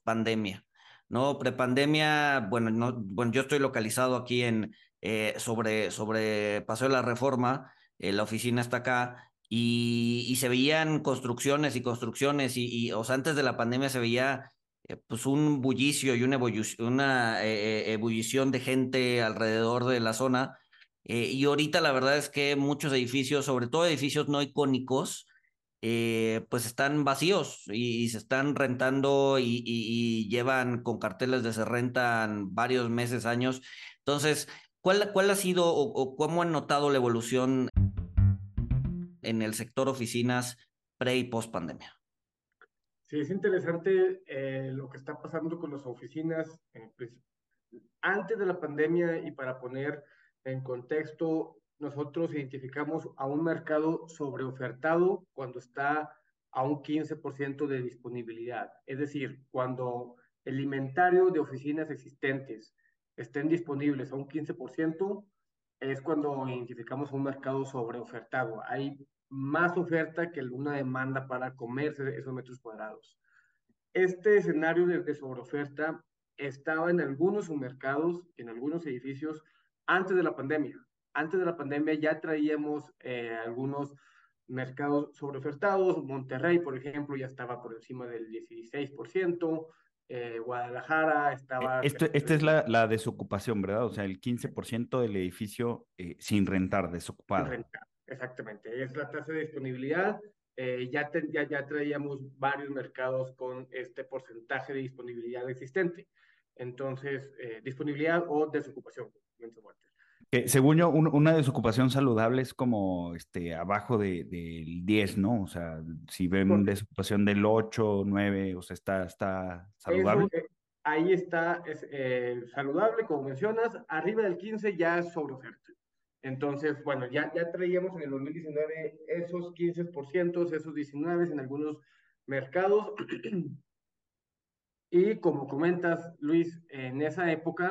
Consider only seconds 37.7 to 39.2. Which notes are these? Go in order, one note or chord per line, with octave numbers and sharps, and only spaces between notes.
G2
F2
G2
A#2
C3
F3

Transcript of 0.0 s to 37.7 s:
pandemia. ¿No? Prepandemia, bueno, no, bueno, yo estoy localizado aquí en eh, sobre, sobre Paseo de la Reforma, eh, la oficina está acá, y, y, se veían construcciones y construcciones, y, sea, antes de la pandemia se veía pues un bullicio y una, ebullición de gente alrededor de la zona eh, y ahorita la verdad es que muchos edificios, sobre todo edificios no icónicos, eh, pues están vacíos y, se están rentando y, llevan con carteles de se rentan varios meses, años. Entonces, ¿cuál, cuál ha sido o, cómo han notado la evolución